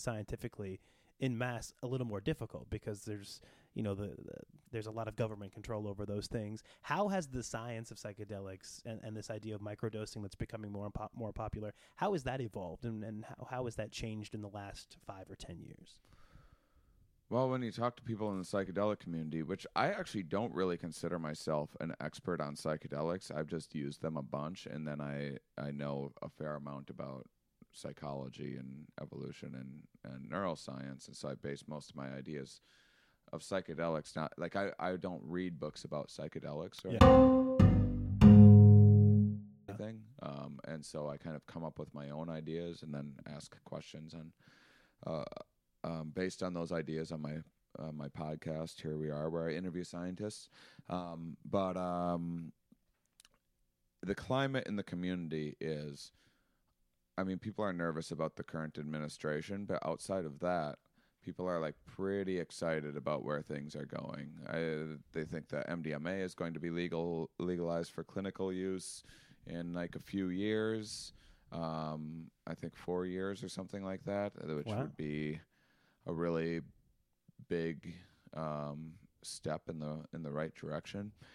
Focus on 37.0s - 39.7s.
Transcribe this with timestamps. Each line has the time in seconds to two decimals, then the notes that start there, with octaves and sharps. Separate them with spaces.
37.01 C4
37.59 G1
38.21 G#2 D3